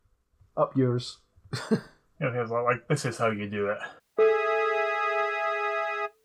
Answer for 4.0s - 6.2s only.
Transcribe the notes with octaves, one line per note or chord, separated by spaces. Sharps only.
G#4 A4 E5 D#6